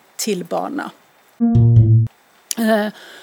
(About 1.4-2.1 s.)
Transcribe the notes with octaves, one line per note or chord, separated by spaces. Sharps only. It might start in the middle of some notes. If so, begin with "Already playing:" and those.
Already playing: A#3
A#2
A2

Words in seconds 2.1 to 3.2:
Eh,